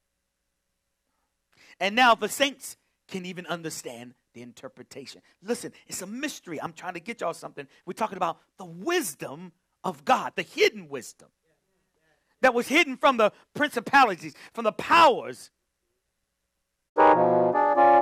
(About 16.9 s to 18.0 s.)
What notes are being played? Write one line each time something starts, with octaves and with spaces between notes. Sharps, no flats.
D#4 G4 G#4 A#4 B4 C#5
B2 F3
D4 G#4 D5
C#4 F4 D5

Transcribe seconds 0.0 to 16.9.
And now the saints can even understand the interpretation. Listen, it's a mystery. I'm trying to get y'all something. We're talking about the wisdom of God, the hidden wisdom that was hidden from the principalities, from the powers.